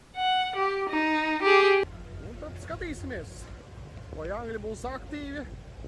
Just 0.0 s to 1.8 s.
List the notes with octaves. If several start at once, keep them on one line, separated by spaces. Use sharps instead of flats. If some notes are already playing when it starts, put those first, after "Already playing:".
F#5
G4
D#4
G4 G#4